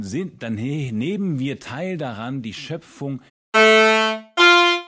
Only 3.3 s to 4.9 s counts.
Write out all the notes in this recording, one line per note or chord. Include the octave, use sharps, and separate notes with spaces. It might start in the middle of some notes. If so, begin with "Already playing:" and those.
A3
F4